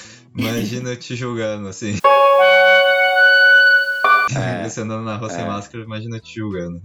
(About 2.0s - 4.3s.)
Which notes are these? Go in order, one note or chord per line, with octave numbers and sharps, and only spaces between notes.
C#5 G#5
F#5
F#6
D6 F#6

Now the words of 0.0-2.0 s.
imagina eu te julgando, assim.